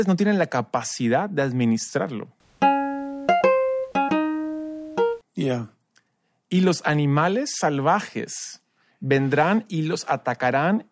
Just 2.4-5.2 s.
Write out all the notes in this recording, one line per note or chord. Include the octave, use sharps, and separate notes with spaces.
C#4
F5
C5
C#4
D#4
A#4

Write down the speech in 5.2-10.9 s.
Yeah. Y los animales salvajes vendrán y los atacarán